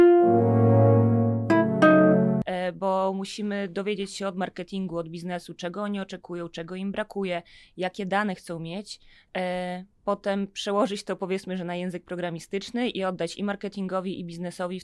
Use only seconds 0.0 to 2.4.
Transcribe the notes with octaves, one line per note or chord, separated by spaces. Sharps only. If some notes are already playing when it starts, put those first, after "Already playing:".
Already playing: F4
A2 F#3 A#3 C#4
C#3 F#3 A3 E4
D#4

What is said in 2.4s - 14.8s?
bo musimy dowiedzieć się od marketingu, od biznesu, czego oni oczekują, czego im brakuje, jakie dane chcą mieć potem przełożyć to powiedzmy, że na język programistyczny i oddać i marketingowi, i biznesowi w